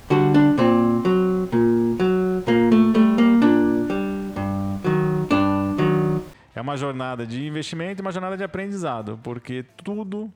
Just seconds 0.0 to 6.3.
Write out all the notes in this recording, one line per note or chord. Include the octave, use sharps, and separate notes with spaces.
D3 G3 F#4
D4
A#2 C4
F#3
A#2
F#3
A#2 A#3
A3
G3 A3
A#3
A#2 D4
G3
G2
D#3 F#3
G2 D4
D#3 F#3